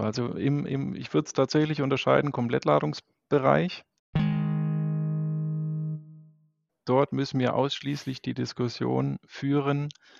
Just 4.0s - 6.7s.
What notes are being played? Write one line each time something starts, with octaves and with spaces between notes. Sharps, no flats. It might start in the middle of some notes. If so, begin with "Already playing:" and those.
D#3 G#3